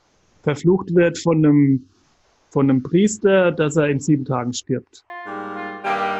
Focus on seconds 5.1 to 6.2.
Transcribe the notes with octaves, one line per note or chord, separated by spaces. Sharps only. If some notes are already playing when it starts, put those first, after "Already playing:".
Already playing: F4
G#2 G3 A#3
F4
G2 D#3 G3 A#3 G4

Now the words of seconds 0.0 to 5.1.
verflucht wird von einem, von einem Priester, dass er in sieben Tagen stirbt.